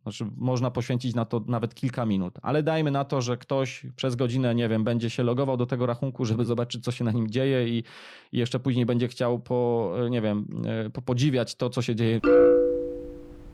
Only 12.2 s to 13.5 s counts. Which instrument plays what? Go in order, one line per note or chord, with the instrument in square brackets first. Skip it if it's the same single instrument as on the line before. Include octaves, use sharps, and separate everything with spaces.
[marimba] D4 F4 B4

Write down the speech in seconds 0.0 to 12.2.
Znaczy, można poświęcić na to nawet kilka minut, ale dajmy na to, że ktoś przez godzinę, nie wiem, będzie się logował do tego rachunku, żeby zobaczyć, co się na nim dzieje i, i jeszcze później będzie chciał po, nie wiem, e, po podziwiać to, co się dzieje